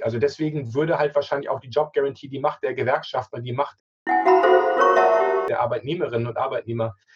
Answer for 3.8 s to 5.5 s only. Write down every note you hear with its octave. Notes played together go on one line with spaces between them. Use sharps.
E4 F#5 G#5
F#4 F5 F#5 A#5 B5
F4 F#4 G#4 A4 C5 F5
F4 A#4 C#5 A#5 C#6
A#4 D5 E5 F#5 A5 A#5
G4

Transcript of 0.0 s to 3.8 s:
Also deswegen würde halt wahrscheinlich auch die Job Guarantee die Macht der Gewerkschaften, die Macht